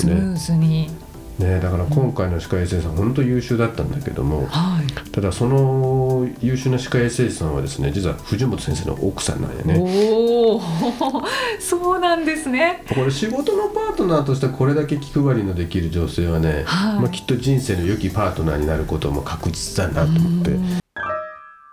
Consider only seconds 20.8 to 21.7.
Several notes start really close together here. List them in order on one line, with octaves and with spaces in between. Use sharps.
G#6 G6 D6 E6 D#5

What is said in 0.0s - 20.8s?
スムーズにね、だから今回の歯科衛生士さん、本当優秀だったんだけども、はい、ただその優秀な歯科衛生士さんはですね実は藤本先生の奥さんなんやね。おおそうなんですね。これ仕事のパートナーとしてこれだけ気配りのできる女性はね、はい、まあ、きっと人生の良きパートナーになることも確実だなと思って